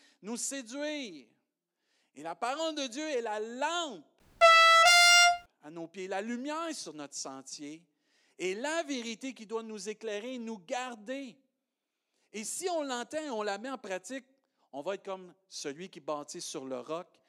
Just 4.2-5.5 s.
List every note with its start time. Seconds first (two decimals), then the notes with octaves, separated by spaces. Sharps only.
4.42 E5
4.85 F5